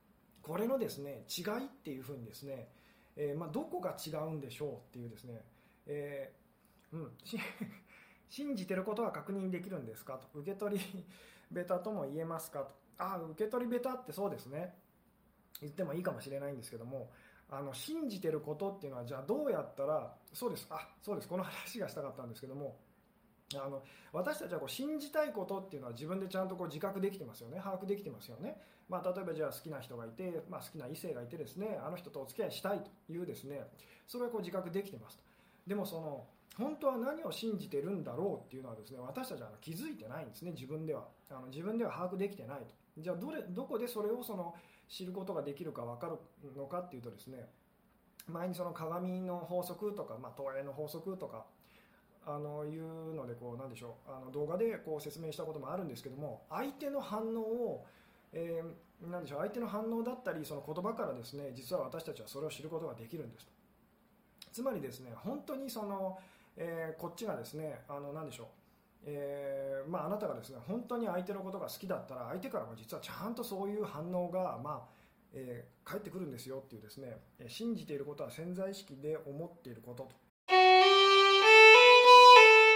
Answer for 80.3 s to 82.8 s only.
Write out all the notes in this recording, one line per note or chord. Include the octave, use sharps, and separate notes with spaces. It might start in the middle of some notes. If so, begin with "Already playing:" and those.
F#4
G4
A4
B4
B4
A4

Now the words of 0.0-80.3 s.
これのですね違いっていうふうにですね、えーまあ、どこが違うんでしょうっていうですね、えーうん、信じてることは確認できるんですかと。受け取りベタとも言えますかと。あ受け取りベタってそうですね。言ってもいいかもしれないんですけどもあの信じてることっていうのはじゃあどうやったらそうです。あそうです。この話がしたかったんですけどもあの私たちはこう信じたいことっていうのは自分でちゃんとこう自覚できてますよね。把握できてますよね、まあ、例えばじゃあ好きな人がいて、まあ、好きな異性がいてですねあの人とお付き合いしたいというですね。それはこう自覚できてますと。でもその本当は何を信じてるんだろうっていうのはですね私たちは気づいてないんですね。自分では。あの自分では把握できてないと。じゃあどれどこでそれをその知ることができるか分かるのかっていうとですね前にその鏡の法則とか、まあ、投影の法則とかあのいうのでこうなんでしょうあの動画でこう説明したこともあるんですけども相手の反応を、えー、なんでしょう相手の反応だったりその言葉からですね実は私たちはそれを知ることができるんですつまりですね本当にその、えー、こっちがですねあのなんでしょうえーまあ、あなたがですね本当に相手のことが好きだったら相手からも実はちゃんとそういう反応が、まあえー、返ってくるんですよっていうですね信じていることは潜在意識で思っていることと、